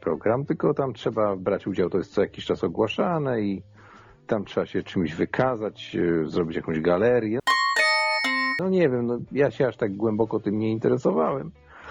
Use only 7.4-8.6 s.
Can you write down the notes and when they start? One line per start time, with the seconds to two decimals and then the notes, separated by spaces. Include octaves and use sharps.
7.47 C6 C#6 A#6
7.76 D#5 A5 A#6 C#7
8.24 C4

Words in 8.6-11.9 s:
no nie wiem, no ja się aż tak głęboko tym nie interesowałem,